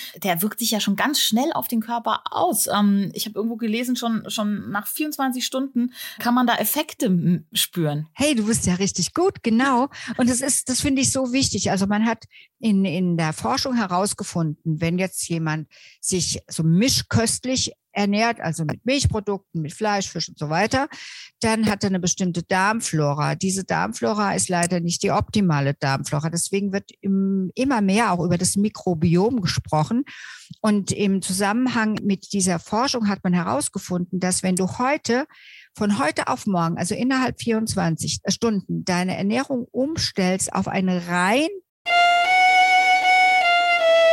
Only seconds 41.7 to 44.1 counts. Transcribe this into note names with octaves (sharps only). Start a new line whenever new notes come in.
F5
F#5
F#5
F5
E5